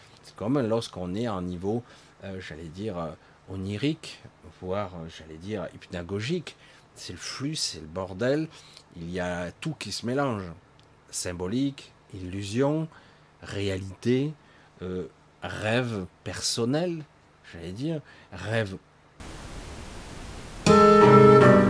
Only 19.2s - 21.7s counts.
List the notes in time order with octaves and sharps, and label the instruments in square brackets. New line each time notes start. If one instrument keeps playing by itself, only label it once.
[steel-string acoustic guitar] G#3 [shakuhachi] A4
[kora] G#2 C3 G3
[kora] G2 B2 G4 [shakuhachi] D5